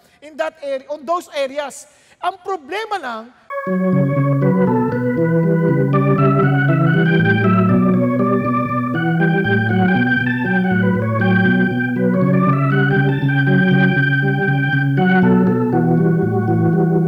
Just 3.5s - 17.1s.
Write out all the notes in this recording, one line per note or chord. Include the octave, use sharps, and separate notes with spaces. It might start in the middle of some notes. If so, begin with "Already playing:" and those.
Already playing: C#5
F#3
C#3
C#3
F#3 B4
B2 A4
B2 B4
E3
G3
C#3
G3 D5
C#3 E5
C#3 F#5
E3 E5
F#5
G3
G5
A2
G5
F#3 E5
B2 D5
B2 C#5
G3 D5
B2
B2
E3 F#5
G3 G5
A2 G5
F#3 F#5
G5
B2
G5
B2
A5
F#3 G5
F#5
A2
B4
A2
C#5
F#3 G5
B2
B2
F#3 B4
C#5
C#3
D5
C#3
E5
G3 F#5
G5
C#3
A5
C#3
G5
F#3 G5
C#3
C#3
G3
C#3
C#3
F#3 F#5
B2 A4
B2 A4
E3 F#4
G3
A2
E3
G3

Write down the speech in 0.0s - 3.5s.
in that area, on those areas. Ang problema lang,